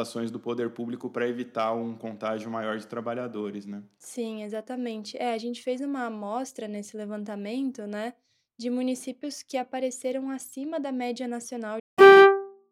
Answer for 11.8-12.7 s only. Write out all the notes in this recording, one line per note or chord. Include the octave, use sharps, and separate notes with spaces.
G4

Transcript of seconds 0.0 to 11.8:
ações do poder público para evitar um contágio maior de trabalhadores, né? Sim, exatamente. É, a gente fez uma amostra nesse levantamento, né? De municípios que apareceram acima da média nacional